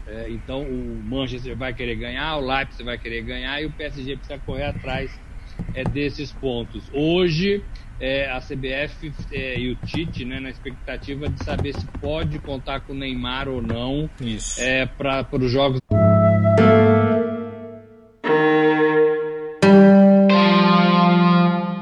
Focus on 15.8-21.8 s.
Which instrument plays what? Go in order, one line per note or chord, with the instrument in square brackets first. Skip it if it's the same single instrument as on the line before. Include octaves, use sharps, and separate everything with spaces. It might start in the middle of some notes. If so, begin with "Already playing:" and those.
[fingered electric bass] G#2 F3 [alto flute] E5
[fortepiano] A3 [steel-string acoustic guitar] A#3
[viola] D#3
[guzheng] G3
[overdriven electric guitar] F3 C5